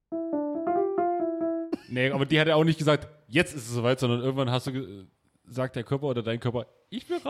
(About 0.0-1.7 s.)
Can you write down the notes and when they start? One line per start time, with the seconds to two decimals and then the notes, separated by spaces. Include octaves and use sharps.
0.12 E4
0.33 D4
0.55 E4
0.67 F4
0.76 G4
0.98 F4
1.20 E4
1.41 E4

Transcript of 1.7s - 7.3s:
Nee, aber die hat ja auch nicht gesagt, jetzt ist es soweit, sondern irgendwann hast du sagt der Körper oder dein Körper, ich will raus.